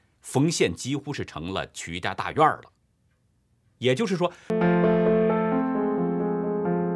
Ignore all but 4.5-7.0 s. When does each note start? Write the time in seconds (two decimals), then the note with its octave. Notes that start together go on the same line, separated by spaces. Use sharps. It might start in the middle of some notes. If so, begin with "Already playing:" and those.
Already playing: F3 A3
4.61 F3
4.84 A3
5.06 A3
5.30 A4
5.52 C4
5.75 G#3
5.98 F3
6.20 G#3
6.43 G#3
6.65 F3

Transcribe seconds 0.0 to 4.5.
丰县几乎是成了瞿家大院了，也就是说，